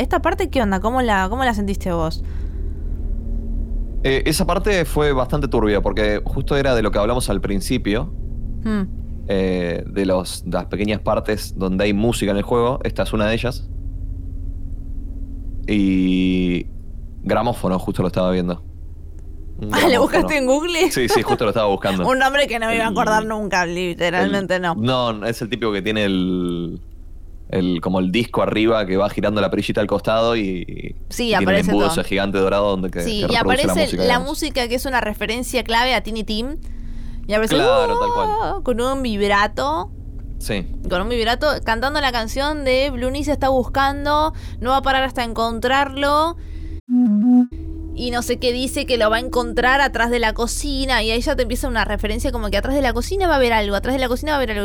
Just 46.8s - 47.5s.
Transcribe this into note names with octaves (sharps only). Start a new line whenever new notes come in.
B3
G#3
B3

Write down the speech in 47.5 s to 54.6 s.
Y no sé qué dice que lo va a encontrar atrás de la cocina. Y ahí ya te empieza una referencia como que atrás de la cocina va a haber algo, atrás de la cocina va a haber algo.